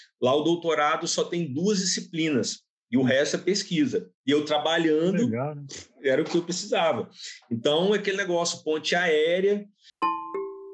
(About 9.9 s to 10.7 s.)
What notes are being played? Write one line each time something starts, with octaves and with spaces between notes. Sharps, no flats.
E4 A5 C6
G4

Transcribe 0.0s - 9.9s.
lá o doutorado só tem duas disciplinas e o resto é pesquisa. E eu trabalhando Legal, né? era o que eu precisava. Então, aquele negócio, ponte aérea,